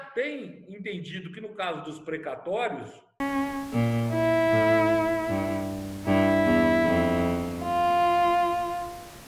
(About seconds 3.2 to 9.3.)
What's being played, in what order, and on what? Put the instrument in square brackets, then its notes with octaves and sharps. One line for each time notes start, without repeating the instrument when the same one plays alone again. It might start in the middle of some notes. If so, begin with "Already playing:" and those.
Already playing: [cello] C#4
[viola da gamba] A#2
[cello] E4
[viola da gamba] A2
G2
[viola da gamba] G2 [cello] E4
[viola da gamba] E2
F2
[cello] F4